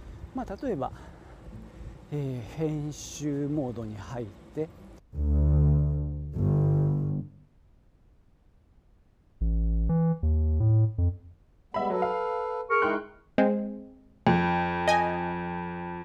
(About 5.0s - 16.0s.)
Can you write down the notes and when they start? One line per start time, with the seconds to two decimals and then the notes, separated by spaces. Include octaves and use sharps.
5.15 D2
6.35 G1
9.41 A1
9.89 E3
10.23 D#2
10.60 A2
10.98 F2
11.74 G3 G#3 B3 E5 B5
11.90 F#3 A4 B4
12.02 F5
12.70 G#4 A#4 C#6
12.82 G#3 D#4 E4 G5 C6 F#6
13.38 G#3 C4
14.27 F2
14.88 D#5 G#5